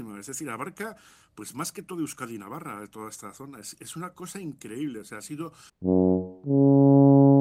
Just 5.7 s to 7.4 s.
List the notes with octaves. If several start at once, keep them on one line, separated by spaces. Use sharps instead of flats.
F#2
C#3